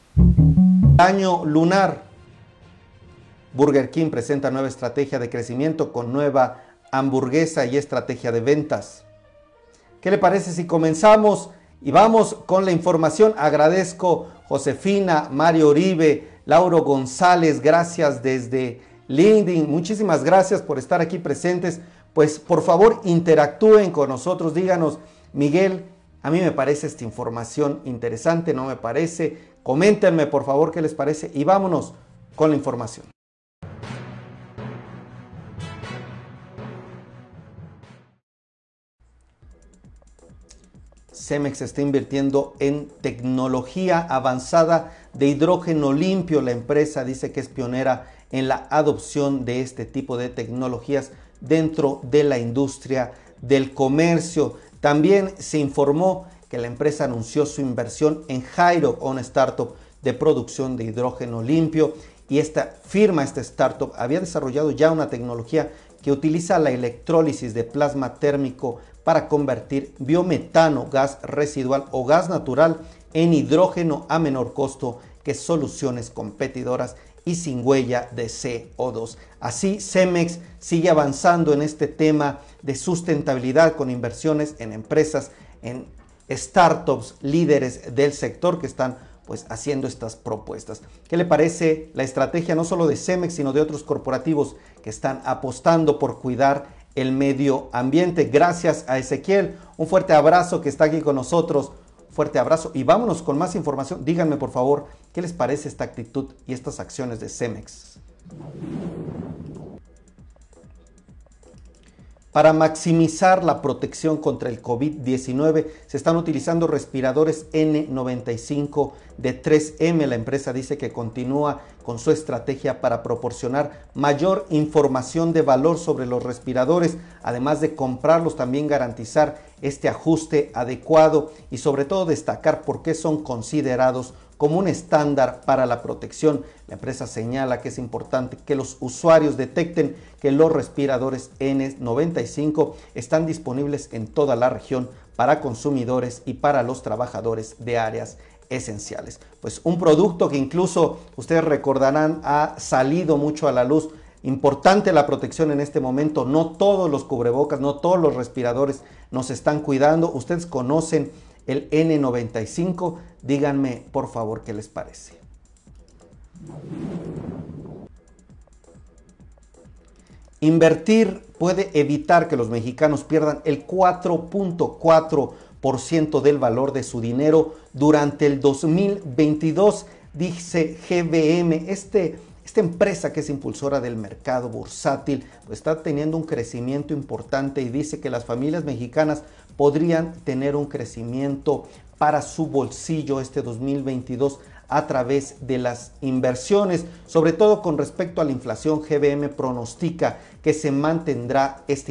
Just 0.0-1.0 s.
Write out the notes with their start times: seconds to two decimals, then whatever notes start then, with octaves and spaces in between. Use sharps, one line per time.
0.17 G1 C2 F3
0.37 D#1 D#3 C#4
0.57 F#3
0.83 D#2 C#3 A3